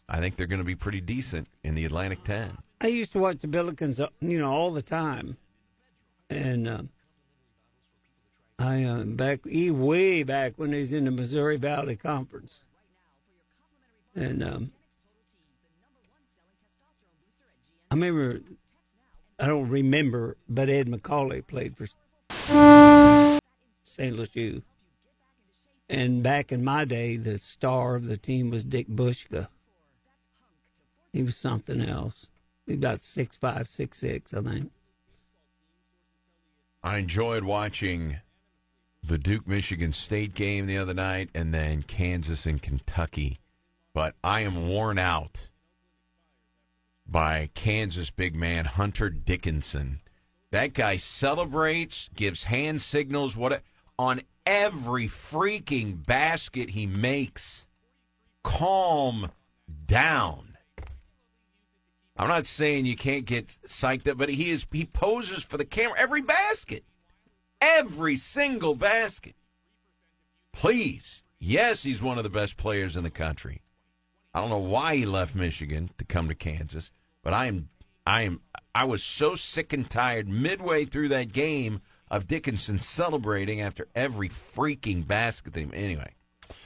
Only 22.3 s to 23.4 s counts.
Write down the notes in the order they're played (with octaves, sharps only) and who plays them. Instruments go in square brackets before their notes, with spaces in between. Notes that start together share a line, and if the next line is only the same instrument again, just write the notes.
[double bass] D4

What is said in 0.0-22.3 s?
I think they're going to be pretty decent in the Atlantic 10. I used to watch the Billikens, uh, you know, all the time, and uh, I uh, back way back when they was in the Missouri Valley Conference, and um, I remember. I don't remember, but Ed Macauley played for